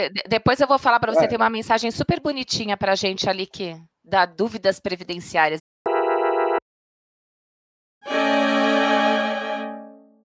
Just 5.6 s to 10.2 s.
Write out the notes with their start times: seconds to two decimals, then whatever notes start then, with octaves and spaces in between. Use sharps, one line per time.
5.86 F4 G4 G#4 A#4 B4 E5
8.08 A3 C#4 D5 D#5 G5 G#5